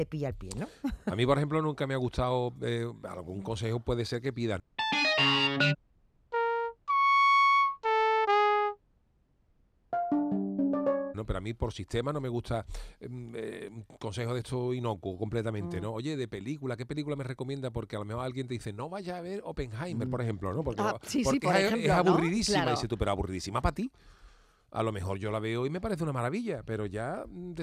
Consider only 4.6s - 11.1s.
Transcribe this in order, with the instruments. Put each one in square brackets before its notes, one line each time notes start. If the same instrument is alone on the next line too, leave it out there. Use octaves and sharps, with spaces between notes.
[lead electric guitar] A5
[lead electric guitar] D4 [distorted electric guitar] G#5
[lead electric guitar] D#5
[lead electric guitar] C#3 [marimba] C#4 [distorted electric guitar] A#5 C6
[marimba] D3 [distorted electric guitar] G3
[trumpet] A#4
C#6
A4
G#4
[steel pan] F5
D4
G3
C#4
D5
C#5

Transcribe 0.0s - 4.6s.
le pilla el pie, ¿no? A mí, por ejemplo, nunca me ha gustado, eh, algún consejo puede ser que pidas,